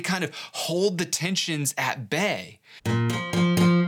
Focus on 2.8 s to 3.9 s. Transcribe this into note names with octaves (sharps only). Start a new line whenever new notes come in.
A#2
F3
F3
F3